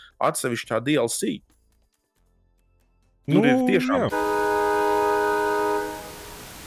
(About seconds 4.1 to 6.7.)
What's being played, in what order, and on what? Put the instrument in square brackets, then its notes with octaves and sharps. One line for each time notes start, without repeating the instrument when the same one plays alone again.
[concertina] D#4 G#4 B4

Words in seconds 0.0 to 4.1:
atsevišķā DLC. Tur nu, ir tiešām jā.